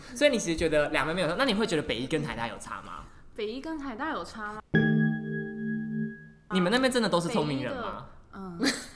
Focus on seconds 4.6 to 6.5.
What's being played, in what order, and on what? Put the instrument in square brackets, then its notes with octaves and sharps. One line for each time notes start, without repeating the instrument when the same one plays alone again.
[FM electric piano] D#3 A3 G4 G#6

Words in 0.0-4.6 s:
所以你其实觉得两边没有差，那你会觉得北一跟台大有差吗？北一跟台大有差吗？